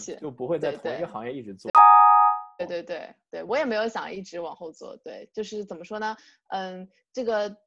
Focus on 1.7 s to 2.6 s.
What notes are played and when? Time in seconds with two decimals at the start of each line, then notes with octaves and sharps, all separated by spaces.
1.75 F#5 G#5 A#5 D#6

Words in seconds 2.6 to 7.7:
对对对对，我也没有想一直往后做。对，就是怎么说呢？嗯，这个。